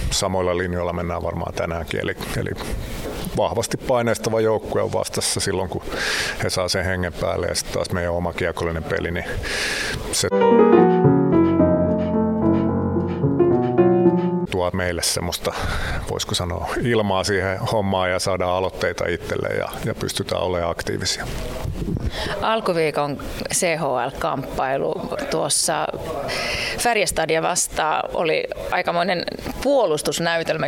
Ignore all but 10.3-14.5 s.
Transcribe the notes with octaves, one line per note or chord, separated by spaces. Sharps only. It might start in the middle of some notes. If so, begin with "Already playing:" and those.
Already playing: G3 B4
A#4
A#3
G#4
F4
F3 F#4
C#3
F#1 E4
F2 D#4
A3
A3
F#1 E4
F#1
F3
C#3
F4
B2 F#4
F#3 F4
F3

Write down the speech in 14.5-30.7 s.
tuo meille semmoista, voisiko sanoa, ilmaa siihen hommaan ja saadaan aloitteita itselle ja, ja pystytään olemaan aktiivisia. Alkuviikon CHL-kamppailu tuossa Färjestadia vastaan oli aikamoinen puolustusnäytelmä,